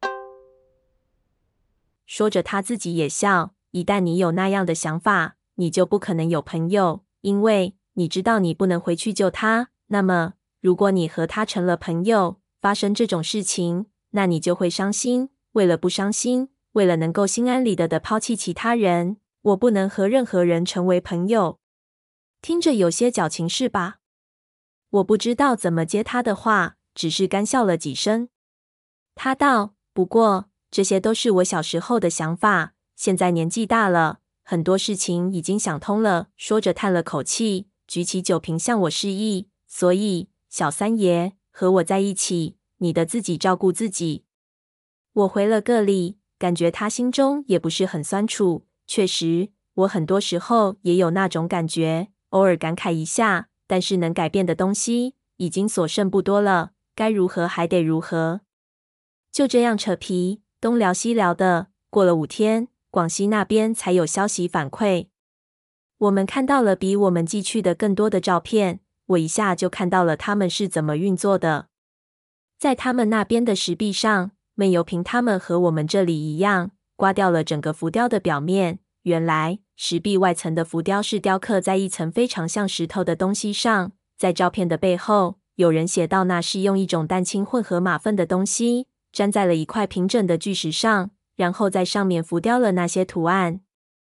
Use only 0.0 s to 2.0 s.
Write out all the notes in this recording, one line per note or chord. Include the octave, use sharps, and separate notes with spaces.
G4 C5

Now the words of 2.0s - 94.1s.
说着，他自己也笑。一旦你有那样的想法，你就不可能有朋友，因为你知道你不能回去救他。那么，如果你和他成了朋友，发生这种事情，那你就会伤心。为了不伤心，为了能够心安理得的抛弃其他人。我不能和任何人成为朋友，听着有些矫情是吧？我不知道怎么接他的话，只是干笑了几声。他道：“不过这些都是我小时候的想法，现在年纪大了，很多事情已经想通了。”说着叹了口气，举起酒瓶向我示意。所以，小三爷和我在一起，你得自己照顾自己。我回了个礼，感觉他心中也不是很酸楚。确实，我很多时候也有那种感觉，偶尔感慨一下。但是能改变的东西已经所剩不多了，该如何还得如何。就这样扯皮，东聊西聊的，过了五天，广西那边才有消息反馈。我们看到了比我们寄去的更多的照片，我一下就看到了他们是怎么运作的。在他们那边的石壁上，闷油瓶他们和我们这里一样。刮掉了整个浮雕的表面。原来石壁外层的浮雕是雕刻在一层非常像石头的东西上。在照片的背后，有人写到：“那是用一种蛋清混合马粪的东西粘在了一块平整的巨石上，然后在上面浮雕了那些图案。”